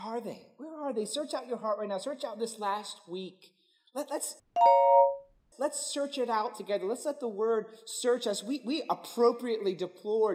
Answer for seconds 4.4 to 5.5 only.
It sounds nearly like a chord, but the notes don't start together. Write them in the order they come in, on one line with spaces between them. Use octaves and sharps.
F5 A#5 C#5